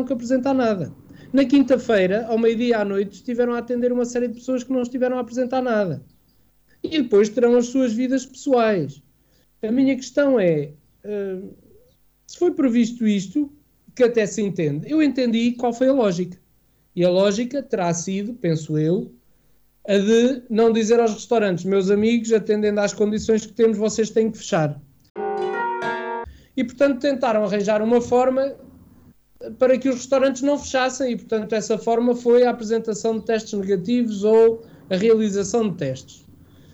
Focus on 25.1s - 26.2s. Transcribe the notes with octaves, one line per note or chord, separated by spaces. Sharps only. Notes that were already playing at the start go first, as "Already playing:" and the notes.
F#3 G#3 G4
F#4 B4
B3 A#4
A#3 A4 A#4 E5 A5